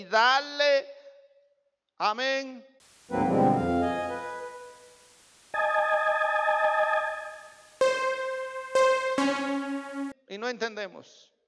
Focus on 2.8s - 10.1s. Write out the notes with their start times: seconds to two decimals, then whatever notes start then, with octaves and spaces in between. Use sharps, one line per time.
3.11 D2 G#2 F#3 A#3 C4 B4
3.26 B2 D3 F3 G3 G#3 C4
3.55 F2 F5
3.82 D#5 G#5
4.10 B4
5.54 D#5 G#5 A5
7.81 C5
8.75 C5
9.18 C#4